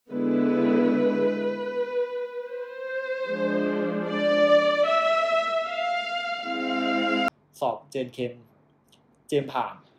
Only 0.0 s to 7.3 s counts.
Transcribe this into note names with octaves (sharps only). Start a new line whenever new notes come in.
D3 G#3 B3 E4 B4
C5
F3 G#3 D4
D5
E5
F5
G#3 C4 E4 F5